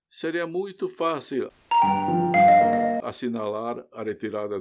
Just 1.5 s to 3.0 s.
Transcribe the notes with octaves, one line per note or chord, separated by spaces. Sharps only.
A#5
G2 G5
F3
G2 F5
D#5
A#3
D#5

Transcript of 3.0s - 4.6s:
assinalar a retirada